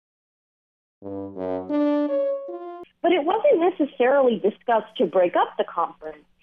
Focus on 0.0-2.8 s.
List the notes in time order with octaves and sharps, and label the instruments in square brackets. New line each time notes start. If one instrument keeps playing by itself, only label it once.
[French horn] G2
F#2
D4
C#5
F4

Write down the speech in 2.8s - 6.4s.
but it wasn't necessarily discussed to break up the conference.